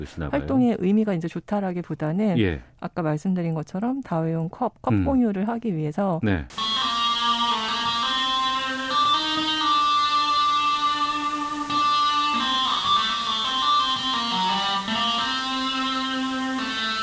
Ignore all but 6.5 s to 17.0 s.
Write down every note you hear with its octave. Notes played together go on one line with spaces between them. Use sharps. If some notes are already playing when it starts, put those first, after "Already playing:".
A3
C4
A#3
A3
A#3
A#3
C4
D4
D4
D#4
D#4
D4
D4
A#3
C4
F#3
G3
A3
A#3
A3
C4
D4
C4
C4
A#3
F#3
G3
A3
A#3
C4
A3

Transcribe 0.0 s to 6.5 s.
계시나 봐요. 활동의 의미가 이제 좋다라기보다는 예. 아까 말씀드린 것처럼 다회용 컵, 컵 음. 공유를 하기 위해서 네.